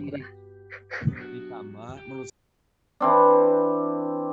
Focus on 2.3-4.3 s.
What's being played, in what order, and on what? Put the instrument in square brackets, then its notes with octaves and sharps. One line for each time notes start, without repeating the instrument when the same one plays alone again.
[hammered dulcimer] E3 C4 D4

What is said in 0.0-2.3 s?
Sunda. Ditambah menurut